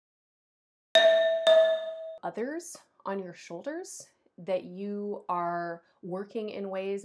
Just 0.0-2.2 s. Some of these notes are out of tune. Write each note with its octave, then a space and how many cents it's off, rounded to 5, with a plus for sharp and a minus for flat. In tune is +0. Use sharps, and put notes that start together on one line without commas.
E5 -10
E5 -35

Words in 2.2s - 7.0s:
others on your shoulders that you are working in ways